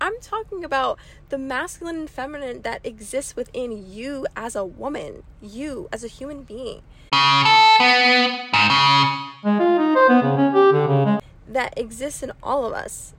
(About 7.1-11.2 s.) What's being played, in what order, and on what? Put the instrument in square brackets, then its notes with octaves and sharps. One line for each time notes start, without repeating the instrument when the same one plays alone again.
[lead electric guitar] C#3
A4
B3
G#2
C#3
[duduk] G#3
F4
D#4
C5
B3
C#3
C#4
G4
D3
C#3
G#3